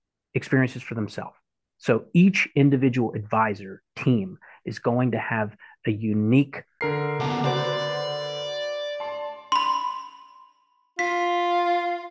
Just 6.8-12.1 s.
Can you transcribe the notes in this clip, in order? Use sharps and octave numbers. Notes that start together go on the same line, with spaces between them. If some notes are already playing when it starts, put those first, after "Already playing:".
D3 A#4 C7
C#3 B3 F#5 A5 D6
F#4 B4 C5 D5
A5 C6
B5 C6
F4 B6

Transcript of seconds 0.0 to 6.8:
experiences for themselves. So each individual advisor team is going to have a unique